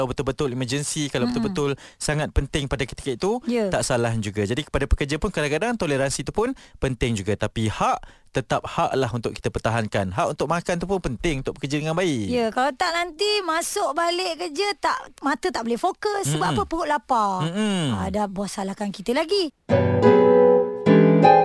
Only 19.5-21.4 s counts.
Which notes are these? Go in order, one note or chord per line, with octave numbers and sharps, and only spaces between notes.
E2 G2 B2 B3 C#5
F#3 B3 C4 G4 G#4 B4
E3 G#3 C#4 D4 G4 A4
G#4 C5 D5 G5 G#5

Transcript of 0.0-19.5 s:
betul-betul emergency Kalau betul-betul Sangat penting pada ketika itu Ya. Tak salah juga. Jadi kepada pekerja pun Kadang-kadang toleransi tu pun Penting juga. Tapi hak Tetap hak lah untuk kita pertahankan. Hak untuk makan tu pun penting Untuk bekerja dengan baik. Ya, kalau tak nanti masuk balik kerja tak mata tak boleh fokus sebab Mm-mm. apa perut lapar. Ah, dah bos salahkan kita lagi.